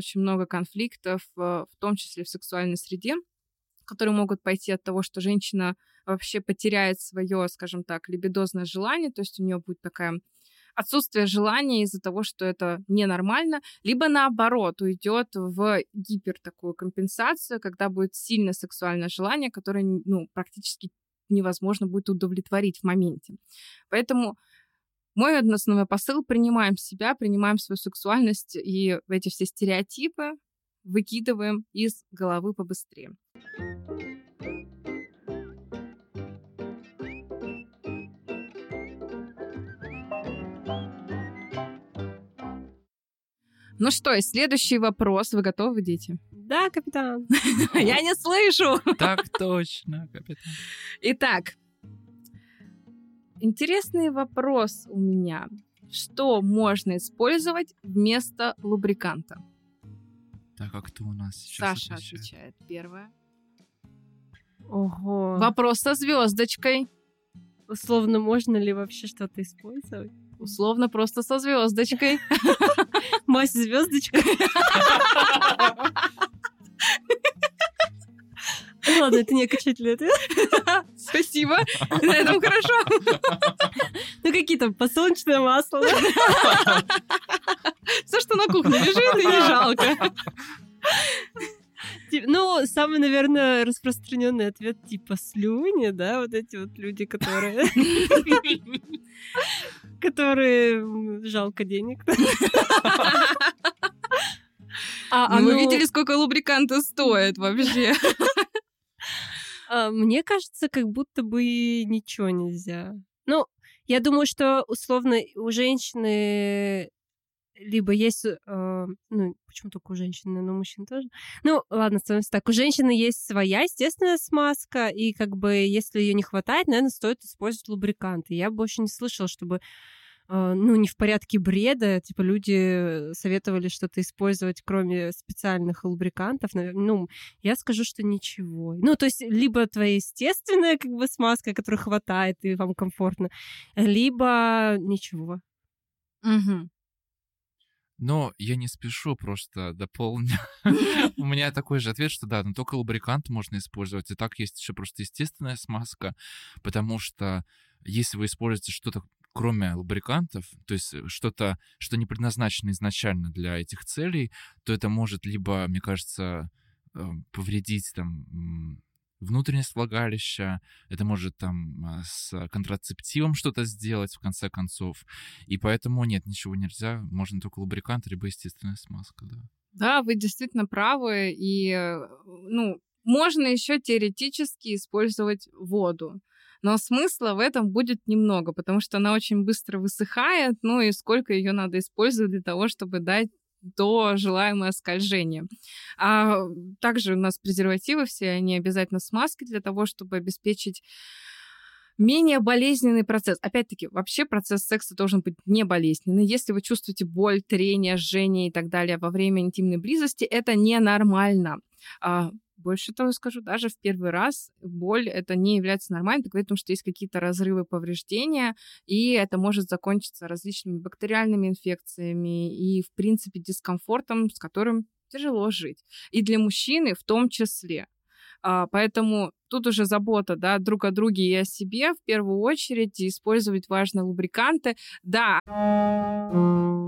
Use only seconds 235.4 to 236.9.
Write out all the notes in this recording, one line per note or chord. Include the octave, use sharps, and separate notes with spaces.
G#3
F3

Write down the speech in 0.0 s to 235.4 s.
очень много конфликтов, э, в том числе в сексуальной среде, которые могут пойти от того, что женщина вообще потеряет свое, скажем так, либидозное желание, то есть у нее будет такая отсутствие желания из-за того, что это ненормально, либо наоборот уйдет в гипер такую компенсацию, когда будет сильно сексуальное желание, которое ну, практически невозможно будет удовлетворить в моменте. Поэтому мой основной посыл— принимаем себя, принимаем свою сексуальность и эти все стереотипы выкидываем из головы побыстрее. Ну что, и следующий вопрос. Вы готовы, дети? Да, капитан. Я не слышу. Так точно, капитан. Итак, интересный вопрос у меня. Что можно использовать вместо лубриканта? Так, а кто у нас сейчас Саша отвечает? отвечает первая. Ого. Вопрос со звездочкой. Условно, можно ли вообще что-то использовать? Условно просто со звездочкой. Мазь звездочка. Ладно, это не окончательный ответ. Спасибо. На этом хорошо. Ну, какие там подсолнечное масло. Все, что на кухне лежит, и не жалко. Ну, самый, наверное, распространенный ответ типа слюни, да, вот эти вот люди, которые... Которые жалко денег. А Ну, Вы оно- видели, сколько лубриканты стоят вообще? А, Мне кажется, как будто бы ничего нельзя. Ну, я думаю, что условно у женщины либо есть, э, ну, почему только у женщины, но у мужчин тоже. Ну, ладно, становится так. У женщины есть своя естественная смазка, и как бы если ее не хватает, наверное, стоит использовать лубриканты. Я больше не слышала, чтобы э, ну, не в порядке бреда, типа люди советовали что-то использовать, кроме специальных лубрикантов. Ну, я скажу, что ничего. Ну, то есть, либо твоя естественная как бы смазка, которой хватает и вам комфортно, либо ничего. Мгм. Но я не спешу, просто дополню. У меня такой же ответ, что да, но только лубрикант можно использовать. И так есть еще просто естественная смазка, потому что если вы используете что-то кроме лубрикантов, то есть э, что-то, что не предназначено изначально для этих целей, то это может либо, мне кажется, э, повредить там внутренность влагалища, это может там а, с контрацептивом что-то сделать в конце концов, и поэтому нет, ничего нельзя, можно только лубрикант, либо естественная смазка, да. Да, вы действительно правы. И, э, ну, можно еще теоретически использовать воду. Но смысла в этом будет немного, потому что она очень быстро высыхает, ну и сколько ее надо использовать для того, чтобы дать то желаемое скольжение. А также у нас презервативы все, они обязательно смазки для того, чтобы обеспечить менее болезненный процесс. Опять-таки, вообще процесс секса должен быть не болезненный. Если вы чувствуете боль, трение, жжение и так далее во время интимной близости, это ненормально. Больше того скажу, даже в первый раз боль это не является нормальной, о том, что есть какие-то разрывы, повреждения, и это может закончиться различными бактериальными инфекциями и, в принципе, дискомфортом, с которым тяжело жить. И для мужчины в том числе. А, Поэтому тут уже забота да, друг о друге и о себе в первую очередь, и использовать важные лубриканты. Да,